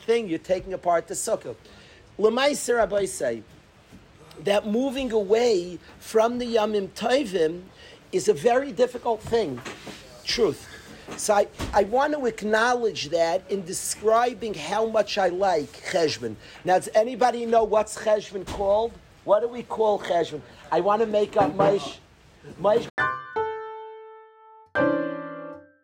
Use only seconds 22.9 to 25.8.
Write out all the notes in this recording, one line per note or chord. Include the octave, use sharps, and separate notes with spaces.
C6 D6 F#6 G6 A6
A4
E3 C#4 D4 C5 D5 G6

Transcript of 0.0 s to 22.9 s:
thing you're taking apart the sukkah. Lemaiser Rabbi say that moving away from the Yamim Tovim is a very difficult thing. Truth. So I, I want to acknowledge that in describing how much I like Cheshvan. Now, does anybody know what's Cheshvan called? What do we call Cheshvan? I want to make up Maish, Maish